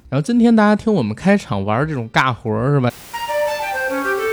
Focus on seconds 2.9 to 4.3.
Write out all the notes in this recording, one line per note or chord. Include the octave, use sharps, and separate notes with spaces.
A#5
D5
A5
G5
C5
C#4
G4
A4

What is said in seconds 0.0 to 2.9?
然后今天大家听我们开场玩这种尬活儿是吧？